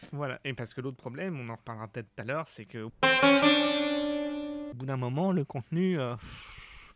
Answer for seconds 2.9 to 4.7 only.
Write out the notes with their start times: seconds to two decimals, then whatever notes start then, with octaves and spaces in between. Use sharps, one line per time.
3.03 C4
3.22 C#4
3.42 D4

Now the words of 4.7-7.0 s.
bout d'un moment, le contenu, euh,